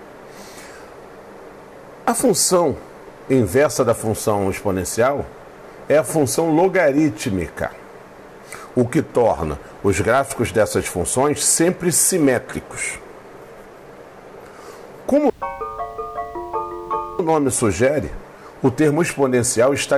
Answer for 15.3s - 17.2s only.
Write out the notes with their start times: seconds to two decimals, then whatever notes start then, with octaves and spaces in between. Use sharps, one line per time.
15.42 C#5 G5 A#5 C#6
15.61 A4
15.78 D5 F5 C#6
15.98 A4
16.16 D5 F5 C#6
16.35 F4
16.53 A4 D5 A5 C#6
16.71 F4
16.91 A4 D5 A5 C#6